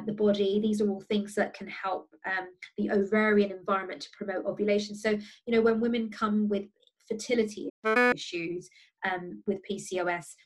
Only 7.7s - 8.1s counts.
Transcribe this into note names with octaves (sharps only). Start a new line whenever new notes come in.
A3
B3